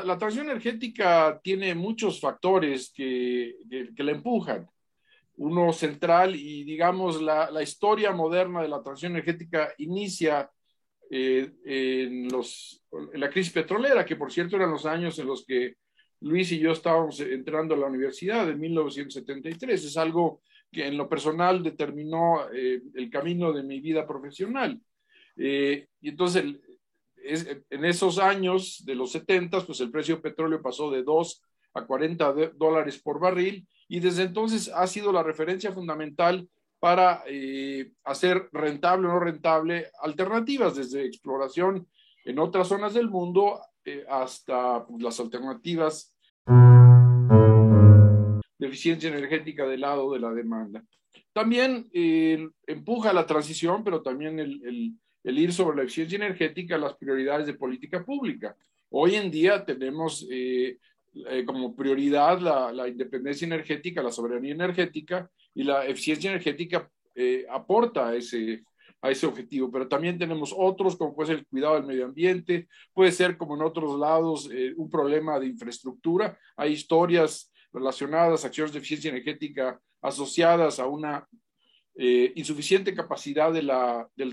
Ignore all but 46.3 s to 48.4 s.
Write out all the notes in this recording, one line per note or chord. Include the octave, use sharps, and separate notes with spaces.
B2
A2
G#2